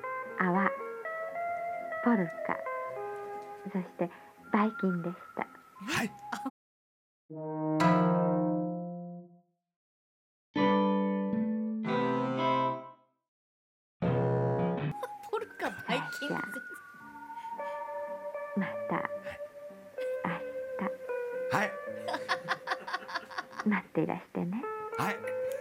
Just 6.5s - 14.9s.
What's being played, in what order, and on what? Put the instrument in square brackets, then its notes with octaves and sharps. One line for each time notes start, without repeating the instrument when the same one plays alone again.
[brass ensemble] D#3 D#4
[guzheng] F3 E4 B5
[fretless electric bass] G3 G#3 D4 [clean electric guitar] A4 B4 D5
[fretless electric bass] A3
[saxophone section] C3 [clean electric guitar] E3 B3
[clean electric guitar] D#4 E4 C5
[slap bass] E1 B2 F3 [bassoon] C#2
[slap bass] F3
G2 D3 B3